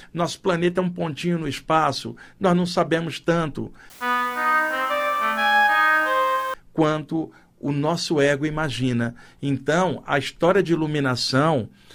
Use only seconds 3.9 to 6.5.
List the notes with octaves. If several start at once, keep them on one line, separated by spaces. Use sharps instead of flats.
B3
D#4
C4
D5
A3
G#5
D#4
C5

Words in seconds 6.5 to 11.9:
quanto o nosso ego imagina. Então, a história de iluminação